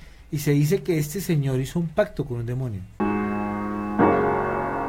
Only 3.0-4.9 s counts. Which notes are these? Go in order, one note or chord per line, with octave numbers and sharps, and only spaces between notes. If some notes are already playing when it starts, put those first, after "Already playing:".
Already playing: G#2 G#3 D#4 F#4
F#1 F#2 C#3 A#3 F#4